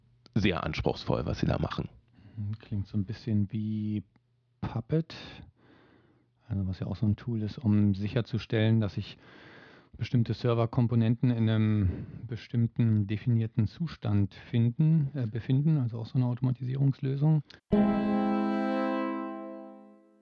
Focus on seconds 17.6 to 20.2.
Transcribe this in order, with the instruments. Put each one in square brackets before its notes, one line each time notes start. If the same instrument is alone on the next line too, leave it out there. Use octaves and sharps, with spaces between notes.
[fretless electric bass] G#3 [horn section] C4 E4